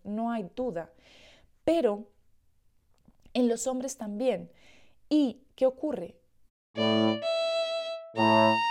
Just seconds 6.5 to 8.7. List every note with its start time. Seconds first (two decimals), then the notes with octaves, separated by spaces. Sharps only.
6.77 A2 D5
7.23 E5
8.16 A2 A#5